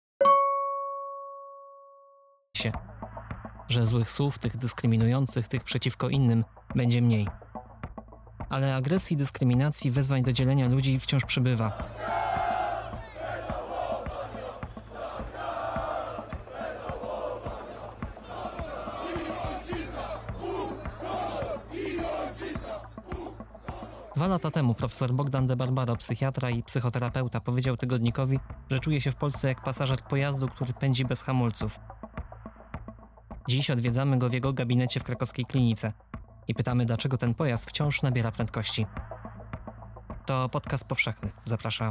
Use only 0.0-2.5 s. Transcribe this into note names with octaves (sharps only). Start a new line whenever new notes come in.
C#5 C#6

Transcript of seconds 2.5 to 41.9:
się. Że złych słów, tych dyskryminujących, tych przeciwko innym, będzie mniej. Ale agresji, dyskryminacji, wezwań do dzielenia ludzi wciąż przybywa. Dwa lata temu profesor Bogdan de Barbaro, psychiatra i psychoterapeuta, powiedział tygodnikowi, że czuje się w Polsce jak pasażer pojazdu, który pędzi bez hamulców. Dziś odwiedzamy go w jego gabinecie w krakowskiej klinice i pytamy, dlaczego ten pojazd wciąż nabiera prędkości. To podcast powszechny. Zaprasza